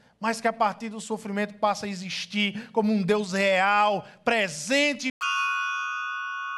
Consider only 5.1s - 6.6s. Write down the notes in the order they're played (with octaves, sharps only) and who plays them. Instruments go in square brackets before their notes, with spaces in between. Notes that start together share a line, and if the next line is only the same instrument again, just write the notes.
[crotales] C#6 D#6 F6 F#6 D#7 F7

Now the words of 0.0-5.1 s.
mas que a partir do sofrimento passa a existir como um Deus real, presente e